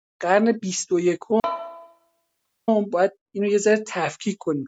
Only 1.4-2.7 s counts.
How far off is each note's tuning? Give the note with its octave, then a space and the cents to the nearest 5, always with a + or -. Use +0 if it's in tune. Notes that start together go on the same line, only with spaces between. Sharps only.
E4 +30